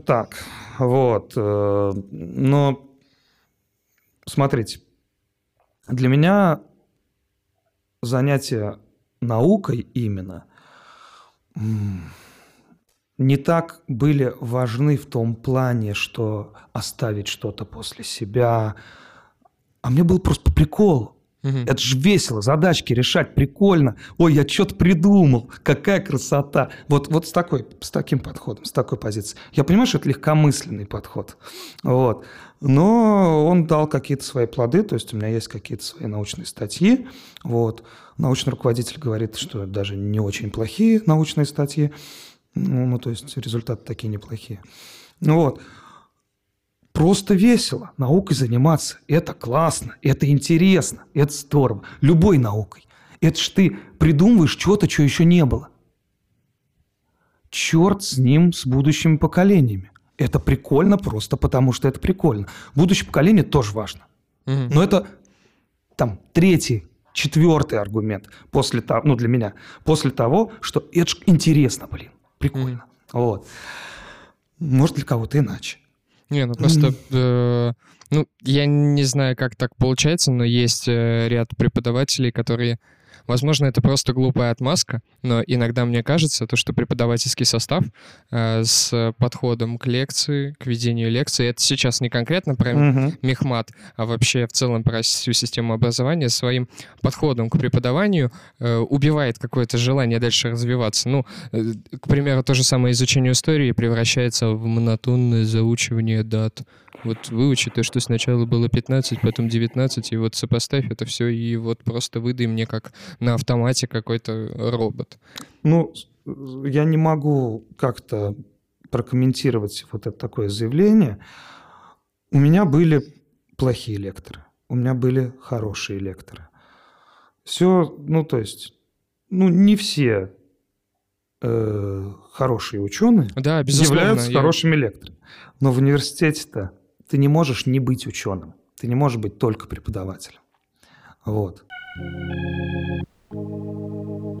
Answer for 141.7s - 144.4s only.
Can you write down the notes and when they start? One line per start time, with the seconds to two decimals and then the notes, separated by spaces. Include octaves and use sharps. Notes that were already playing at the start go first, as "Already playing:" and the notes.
Already playing: F#5
141.95 F2 C#3 F3
142.30 G#5
143.31 G#2 D#3 G#3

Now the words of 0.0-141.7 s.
так. Вот. э, Но смотрите, для меня занятие наукой именно не так были важны в том плане, что оставить что-то после себя. А мне был просто по приколу. Мгм. Это же весело, задачки решать, прикольно. Ой, я что-то придумал, какая красота. Вот, вот с, такой, с таким подходом, с такой позицией. Я понимаю, что это легкомысленный подход. Вот. Но он дал какие-то свои плоды, то есть у меня есть какие-то свои научные статьи. Вот. Научный руководитель говорит, что даже не очень плохие научные статьи. Ну, ну, то есть результаты такие неплохие. Ну Вот. Просто весело наукой заниматься. Это классно, это интересно, это здорово. Любой наукой. Это ж ты придумываешь что-то, что еще не было. Черт с ним, с будущими поколениями. Это прикольно просто потому, что это прикольно. Будущее поколение тоже важно. Мгм. Но это там третий, четвертый аргумент после того, ну для меня, после того, что это ж интересно, блин, прикольно. Вот. Может для кого-то иначе. Не, ну просто, э, ну, я не знаю, как так получается, но есть э, ряд преподавателей, которые, возможно, это просто глупая отмазка, но иногда мне кажется, то, что преподавательский состав э, с подходом к лекции, к ведению лекции, это сейчас не конкретно про Мгм. мехмат, а вообще в целом про всю систему образования своим подходом к преподаванию э, убивает какое-то желание дальше развиваться. Ну, э, к примеру, то же самое изучение истории превращается в монотонное заучивание дат. Вот выучи то, что сначала было 15, потом 19, и вот сопоставь это все, и вот просто выдай мне как на автомате какой-то робот. Ну, с- я не могу как-то прокомментировать вот это такое заявление. У меня были плохие лекторы, у меня были хорошие лекторы. Все, ну, то есть, ну, не все э, хорошие ученые Да, являются я- хорошими лекторами. Но в университете-то ты не можешь не быть ученым. Ты не можешь быть только преподавателем. Вот.